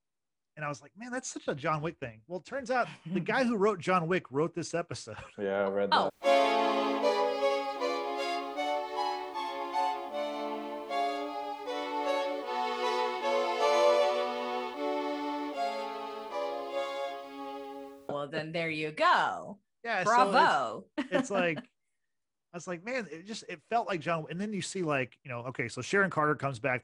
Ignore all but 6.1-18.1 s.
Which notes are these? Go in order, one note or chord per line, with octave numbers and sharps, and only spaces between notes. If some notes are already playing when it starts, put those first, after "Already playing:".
A3 C#4 F4 G#4 C#5 F5
C#4 G#4 B4 D5
C#5
C#4 F4 G#4 B4 D5
C#5 F5
D4 F#4 A4 D5 F#5
G#5 B5
C#4 F4 G#4 A5 C#6
F#5 A5
A3 D4 F4 A4 D5 F#5
D4 G#4 C#5 F5
D4 F#4 A4 B4
C#5
B3 F#4 A4
B4
B3 F4 A4 C#5
B4 D5
B3 F#4 A4
D4 F#4 A4
A3 C#4 G#4 C#5 F5
C#4 F4 G#4 B4 D5
C#5 F5
C#4 G#4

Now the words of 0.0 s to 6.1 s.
And I was like, man, that's such a John Wick thing. Well, it turns out the guy who wrote John Wick wrote this episode. Yeah, I read oh, that.